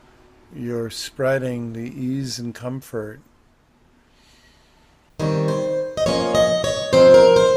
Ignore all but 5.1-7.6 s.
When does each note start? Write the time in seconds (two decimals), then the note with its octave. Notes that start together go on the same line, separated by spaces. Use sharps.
5.20 D#3 G3 C4 C#5
5.48 C5
5.97 D#5
6.06 F3 A#3 C#4 C#5
6.35 D#5
6.64 C#5
6.93 F3 C4 D#4 C5
7.14 A#4
7.36 C5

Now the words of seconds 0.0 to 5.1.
you're spreading the ease and comfort.